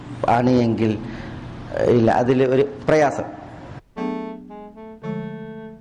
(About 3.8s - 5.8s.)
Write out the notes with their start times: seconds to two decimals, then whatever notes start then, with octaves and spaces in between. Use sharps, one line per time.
3.97 F#3 A3 B3 D4 G#4
4.49 G#3
4.76 A3
5.02 D3 F3 G#3 A3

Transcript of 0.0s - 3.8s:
ആണ് എങ്കിൽ ഇല്ല അതിൽ ഒരു പ്രയാസം.